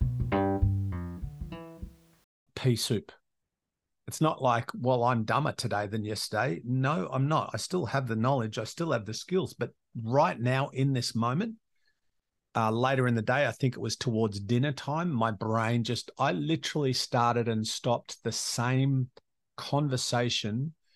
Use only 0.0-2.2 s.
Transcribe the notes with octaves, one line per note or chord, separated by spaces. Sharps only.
B2
F2
G2
G2
F2
D3
F3
E3
E3